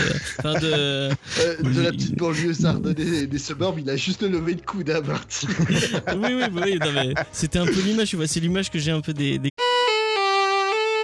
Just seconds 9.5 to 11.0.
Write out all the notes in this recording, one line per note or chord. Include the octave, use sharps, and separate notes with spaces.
B4
A4
G4
A4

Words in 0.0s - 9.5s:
euh, Enfin de Euh, de la petite banlieue sarde des, des suburbs, il a juste levé le coude à Marty. oui, oui, oui, c'était un peu l'image, c'est l'image que j'ai un peu des, des